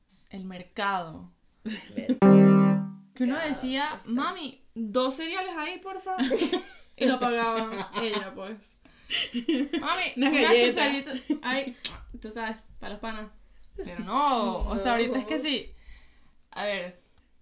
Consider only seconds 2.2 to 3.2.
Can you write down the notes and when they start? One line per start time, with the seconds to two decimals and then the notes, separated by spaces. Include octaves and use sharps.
2.22 G3
2.25 C4
2.28 D#3